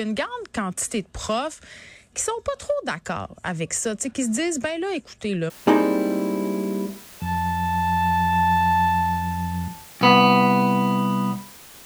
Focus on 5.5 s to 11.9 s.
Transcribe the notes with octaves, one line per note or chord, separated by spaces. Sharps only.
G3 G#3 A#3 C4 D#4 E4
F2 A5
C2 B3